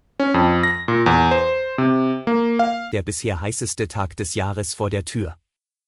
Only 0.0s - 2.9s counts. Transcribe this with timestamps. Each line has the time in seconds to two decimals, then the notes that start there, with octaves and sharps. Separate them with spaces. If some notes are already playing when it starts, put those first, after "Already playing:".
0.20 C#4
0.34 F2
0.63 A#6
0.88 A#2
1.06 E2
1.31 C5
1.78 C3
2.27 A#3
2.59 F5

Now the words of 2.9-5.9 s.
der bisher heißeste Tag des Jahres vor der Tür.